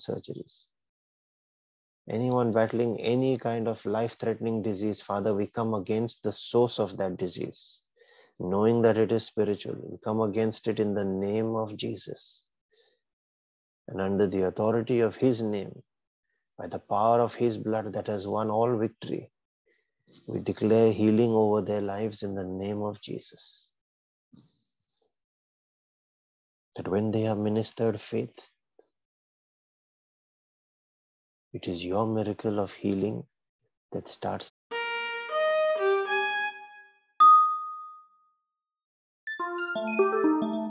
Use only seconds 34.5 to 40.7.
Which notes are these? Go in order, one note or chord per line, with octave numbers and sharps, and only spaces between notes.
A#4
D#5
G4
G#5
D#6
A6
F4
F6
A3
D#7
G4
A4
D#4
A3
A3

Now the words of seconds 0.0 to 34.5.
surgeries. Anyone battling any kind of life threatening disease, Father, we come against the source of that disease, knowing that it is spiritual. We come against it in the name of Jesus. And under the authority of His name, by the power of His blood that has won all victory, we declare healing over their lives in the name of Jesus that when they have ministered faith, it is your miracle of healing that starts